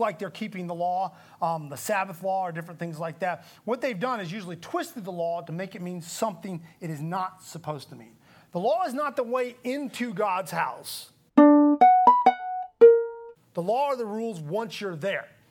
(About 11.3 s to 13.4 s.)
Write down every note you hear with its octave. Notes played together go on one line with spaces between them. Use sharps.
D4
F#5
B5
F#5
A#4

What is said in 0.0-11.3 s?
like they're keeping the law, um, the Sabbath law, or different things like that, what they've done is usually twisted the law to make it mean something it is not supposed to mean. The law is not the way into God's house.